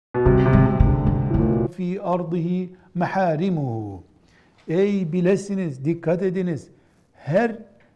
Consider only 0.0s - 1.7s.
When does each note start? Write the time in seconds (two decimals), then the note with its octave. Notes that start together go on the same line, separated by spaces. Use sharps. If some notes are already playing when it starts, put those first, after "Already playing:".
0.14 B2
0.26 C3 G3
0.46 C3
0.53 G#3
0.66 C3
0.80 G#3
0.86 D3
1.06 D3 G#3
1.30 A2
1.34 A#2 A3
1.47 B2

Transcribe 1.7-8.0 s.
fi ardihi maharimuhu ey bilesiniz dikkat ediniz her